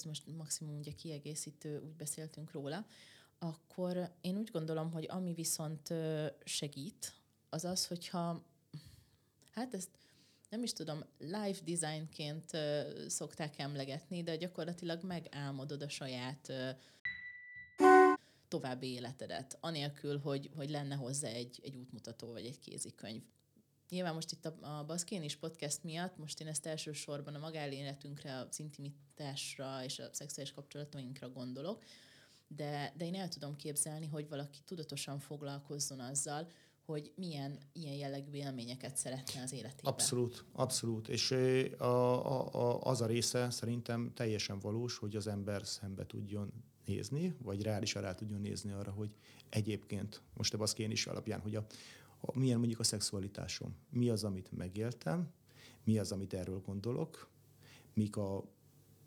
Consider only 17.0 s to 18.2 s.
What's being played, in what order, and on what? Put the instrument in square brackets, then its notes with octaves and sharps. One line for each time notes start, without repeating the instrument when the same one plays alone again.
[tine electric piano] B6
[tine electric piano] D4 C6 [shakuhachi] F#4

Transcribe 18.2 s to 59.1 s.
további életedet, anélkül, hogy, hogy lenne hozzá egy, egy útmutató vagy egy kézikönyv. Nyilván most itt a, a Baszkén is podcast miatt, most én ezt elsősorban a magánéletünkre, az intimitásra és a szexuális kapcsolatainkra gondolok, de, de én el tudom képzelni, hogy valaki tudatosan foglalkozzon azzal, hogy milyen ilyen jellegű élményeket szeretne az életében. Abszolút, abszolút. És a, a, a, az a része szerintem teljesen valós, hogy az ember szembe tudjon nézni, vagy reálisan rá tudjon nézni arra, hogy egyébként, most a baszkén is alapján, hogy a, a, milyen mondjuk a szexualitásom, mi az, amit megéltem, mi az, amit erről gondolok, mik a